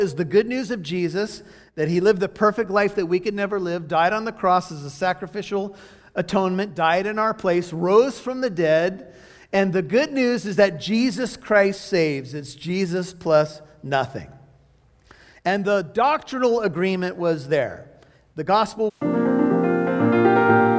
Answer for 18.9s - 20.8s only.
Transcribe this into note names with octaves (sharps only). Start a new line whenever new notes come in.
C3 F3 A#3 D4
A#3
C4
D4
C3 F3 A#3 G4
F4
C4
A#2 A#3 D4
F4
G4
A#4
A#2 A#3 G4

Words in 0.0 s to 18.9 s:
is the good news of Jesus, that he lived the perfect life that we could never live, died on the cross as a sacrificial atonement, died in our place, rose from the dead. And the good news is that Jesus Christ saves. It's Jesus plus nothing. And the doctrinal agreement was there. The gospel